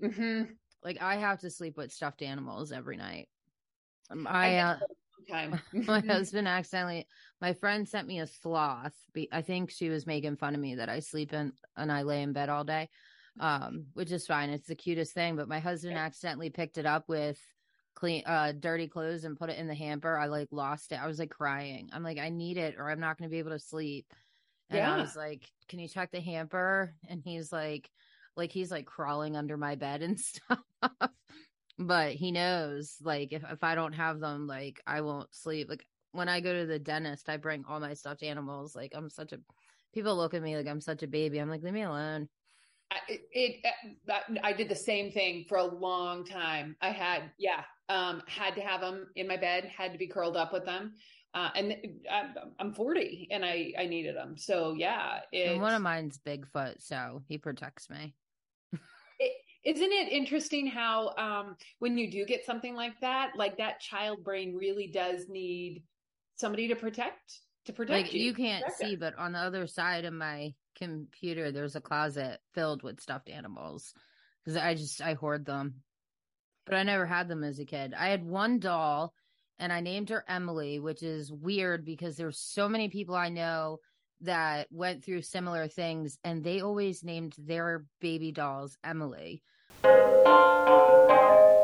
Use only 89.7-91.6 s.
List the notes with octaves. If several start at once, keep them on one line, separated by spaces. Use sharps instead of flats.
G#3 C5
B4
C5
D4 F4
D3 C5
C5
G#3 C4 D5
D#5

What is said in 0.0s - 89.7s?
Mm-hmm. Like I have to sleep with stuffed animals every night. Um, I, uh, my husband accidentally my friend sent me a sloth i think she was making fun of me that i sleep in and i lay in bed all day um which is fine. It's the cutest thing but my husband accidentally picked it up with clean uh dirty clothes and put it in the hamper. I like lost it. I was like crying. I'm like i need it or i'm not going to be able to sleep. And yeah. i was like can you check the hamper? And he's like like he's like crawling under my bed and stuff. But he knows like if, if I don't have them, like I won't sleep. Like when I go to the dentist, I bring all my stuffed animals. Like I'm such a people look at me like I'm such a baby. I'm like, leave me alone. It, it, uh, I did the same thing for a long time. I had, yeah, um, had to have them in my bed, had to be curled up with them. Uh, and I'm 40 and I, I needed them. So yeah. And one of mine's Bigfoot. So he protects me is not it interesting how um, when you do get something like that, like that child brain really does need somebody to protect to protect like you. you can't see, it. but on the other side of my computer, there's a closet filled with stuffed animals because I just I hoard them, but I never had them as a kid. I had one doll, and I named her Emily, which is weird because there's so many people I know that went through similar things and they always named their baby dolls Emily.